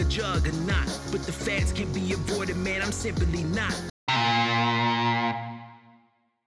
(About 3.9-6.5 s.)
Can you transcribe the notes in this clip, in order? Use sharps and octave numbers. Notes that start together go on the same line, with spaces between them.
C3
A#2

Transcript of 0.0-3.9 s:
a juggernaut. But the facts can't be avoided, man, I'm simply not.